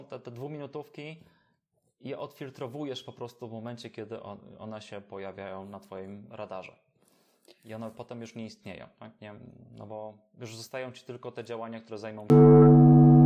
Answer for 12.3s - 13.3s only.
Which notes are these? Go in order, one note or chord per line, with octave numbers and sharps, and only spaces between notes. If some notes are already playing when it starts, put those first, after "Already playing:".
Already playing: D3 B3 E4 A4